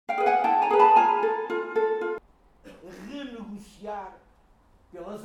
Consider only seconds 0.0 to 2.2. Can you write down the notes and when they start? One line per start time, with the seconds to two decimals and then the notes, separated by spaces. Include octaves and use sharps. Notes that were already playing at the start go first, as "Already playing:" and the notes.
0.09 F5 G5
0.18 G#4 B4
0.26 F#5 G#5
0.44 E4 G5 A5
0.62 G#5 A#5
0.71 G#4 B4
0.79 A5 B5
0.96 F4 G#5 A#5
1.23 A4
1.50 F4
1.76 A4
2.01 F4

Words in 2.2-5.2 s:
Renegociar pelas